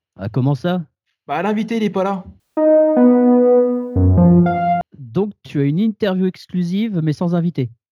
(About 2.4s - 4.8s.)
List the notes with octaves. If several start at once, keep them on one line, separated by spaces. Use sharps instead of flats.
D#4
B3
F#2
F3
F5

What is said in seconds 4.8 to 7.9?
Donc tu as une interview exclusive mais sans invité?